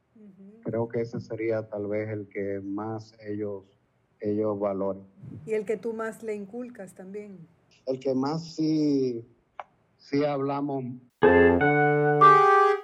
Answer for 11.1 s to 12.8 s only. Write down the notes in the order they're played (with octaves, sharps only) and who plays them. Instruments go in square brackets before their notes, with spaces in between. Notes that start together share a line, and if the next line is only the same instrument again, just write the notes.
[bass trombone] F2 [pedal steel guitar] G#4 C5 A5
[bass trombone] D3 [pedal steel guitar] F#5
[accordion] G4 G#4 [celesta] D6